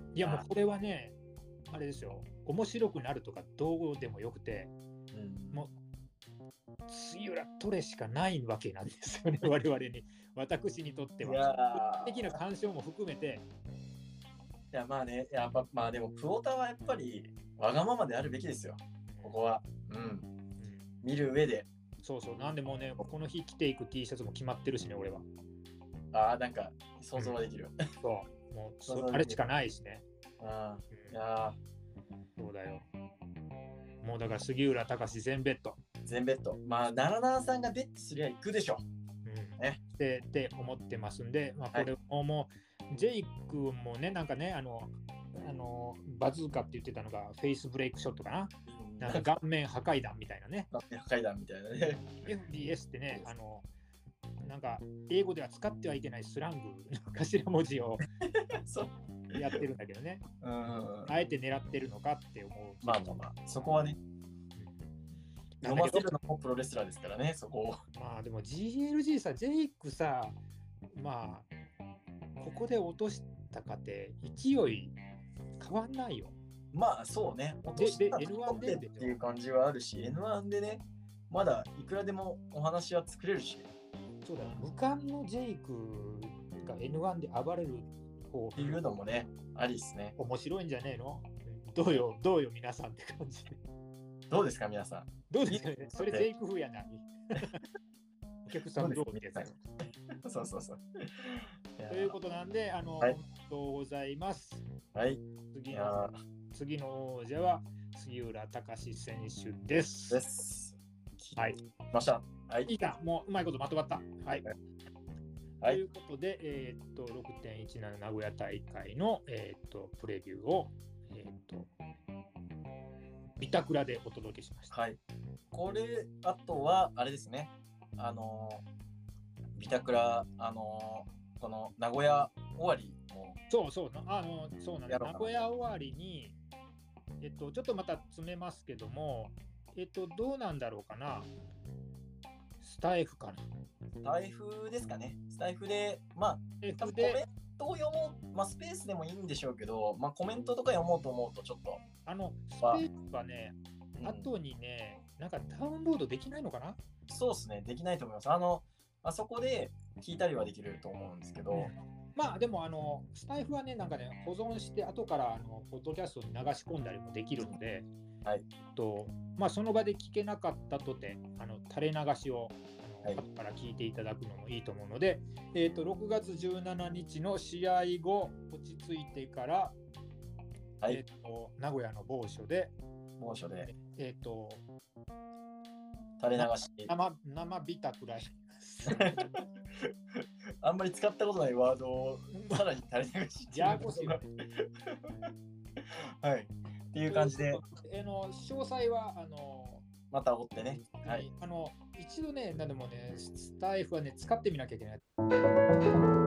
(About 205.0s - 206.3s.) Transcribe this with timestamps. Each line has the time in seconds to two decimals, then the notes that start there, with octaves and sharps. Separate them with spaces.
205.18 A2
205.31 B4
205.44 A2 C#5
205.56 C#5
205.69 E2 B4
205.86 G#4
205.94 E2
206.02 A4